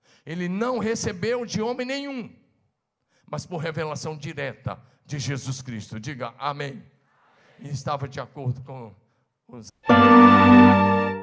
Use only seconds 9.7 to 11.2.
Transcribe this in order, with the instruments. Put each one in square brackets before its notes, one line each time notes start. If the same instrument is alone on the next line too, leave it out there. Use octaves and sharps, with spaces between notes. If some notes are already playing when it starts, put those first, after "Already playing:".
[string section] G2 A#4 A5 [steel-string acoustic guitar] A#3 D5 [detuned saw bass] B3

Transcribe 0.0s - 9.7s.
ele não recebeu de homem nenhum, mas por revelação direta de Jesus Cristo. Diga amém. E estava de acordo com os